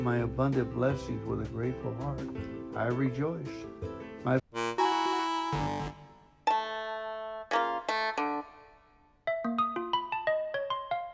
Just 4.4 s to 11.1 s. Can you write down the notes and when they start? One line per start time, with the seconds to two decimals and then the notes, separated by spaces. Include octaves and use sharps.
4.54 A#2
4.78 E4 F#4 G#5 A#5
5.53 G1 D3
6.47 A3 A5
7.51 C#3 A#3 F4
7.89 A3
8.18 D3
9.27 E5
9.45 A#3
9.59 D#6
9.76 F4
9.93 B5
10.12 A5
10.27 D#5
10.54 C#5
10.70 C6
10.91 F5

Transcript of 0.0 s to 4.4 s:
my abundant blessings with a grateful heart, I rejoice. My